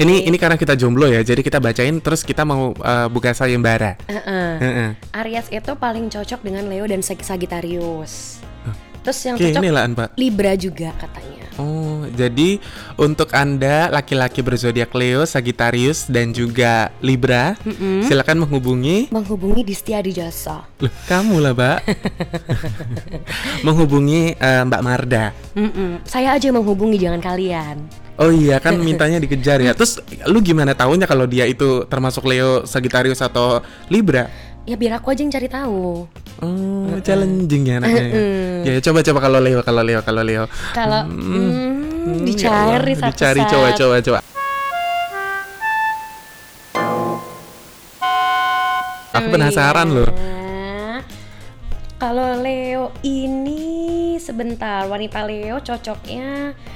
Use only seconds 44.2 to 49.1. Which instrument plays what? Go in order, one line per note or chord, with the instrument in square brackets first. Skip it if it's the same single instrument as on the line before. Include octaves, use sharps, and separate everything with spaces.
[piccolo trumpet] C#5
F5
G4
A5
[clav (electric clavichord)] A1 D5 [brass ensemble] A#2 F3 [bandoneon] E3 [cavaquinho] C6
[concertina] F#5 C6